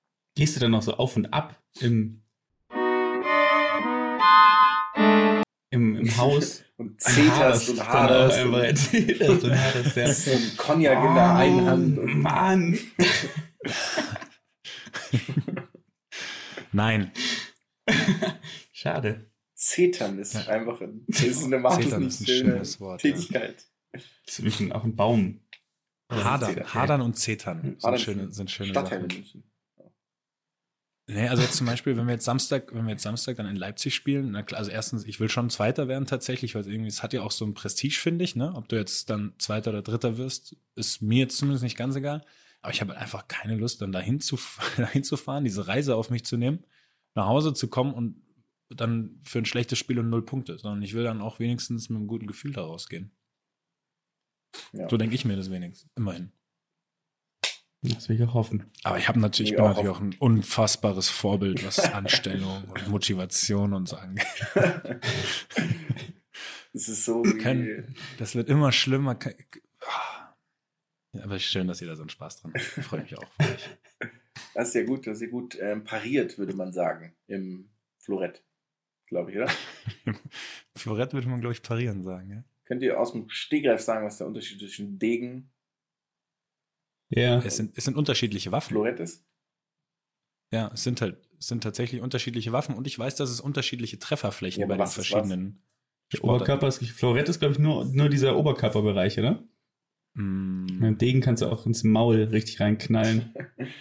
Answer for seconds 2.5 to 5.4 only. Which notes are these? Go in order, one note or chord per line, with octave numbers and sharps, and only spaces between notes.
B3 D#4 F#4
D4 D5 D#5 C6
B3 D#4
A5 C6 D#6 F#6 G#6
G#3 A3 D4 E5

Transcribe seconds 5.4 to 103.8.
im, im Haus? und zeterst und dann auch haderst und und haderst, ja. so ein Cognac in der einen Hand. Oh, Und Mann! Nein, Schade. Zetern ist einfach ein, das ist eine Zetern ist ein wahnsinnig schöne schönes Wort, ja. Tätigkeit. Das ist auch ein Baum. Hadern, Zetern. Hadern und Zetern sind Hadern schöne, sind schöne Stadtteile Sachen. München. Nee, also jetzt zum Beispiel, wenn wir jetzt Samstag, wenn wir jetzt Samstag dann in Leipzig spielen, na klar, also erstens, ich will schon Zweiter werden tatsächlich, weil irgendwie, es hat ja auch so ein Prestige, finde ich, ne? Ob du jetzt dann Zweiter oder Dritter wirst, ist mir jetzt zumindest nicht ganz egal. Aber ich habe halt einfach keine Lust, dann dahin zu, dahin zu fahren, diese Reise auf mich zu nehmen, nach Hause zu kommen und dann für ein schlechtes Spiel und null Punkte, sondern ich will dann auch wenigstens mit einem guten Gefühl da rausgehen. Ja. So denke ich mir das wenigstens, immerhin. Das will ich auch hoffen. Aber ich habe natürlich, ich bin auch natürlich auf- auch ein unfassbares Vorbild, was Anstellung und Motivation und so angeht. Es ist so wie, Kein- Das wird immer schlimmer. Ah. Ja, aber schön, dass ihr da so einen Spaß dran habt. Ich freue mich auch. für euch. das ist ja gut, das ist ja gut ähm, pariert, würde man sagen, im Florett, glaube ich, oder? Florett würde man, glaube ich, parieren sagen. Ja? Könnt ihr aus dem Stegreif sagen, was der Unterschied zwischen Degen Ja. Es, sind, es sind unterschiedliche Waffen. Florett ist? Ja, es sind halt es sind tatsächlich unterschiedliche Waffen und ich weiß, dass es unterschiedliche Trefferflächen Ja, bei den verschiedenen Der Oberkörper ist, Florett ist, glaube ich, nur, nur dieser Oberkörperbereich, oder? Mm, Mit dem Degen kannst du auch ins Maul richtig reinknallen.